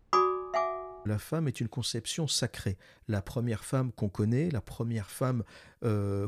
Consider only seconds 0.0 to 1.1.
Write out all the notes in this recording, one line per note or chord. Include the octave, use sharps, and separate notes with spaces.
F#4 D5 G#5 B5 D6 D#6
E5 F#5 G#5 D6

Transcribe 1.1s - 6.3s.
la femme est une conception sacrée. La première femme qu'on connaît, la première femme euh,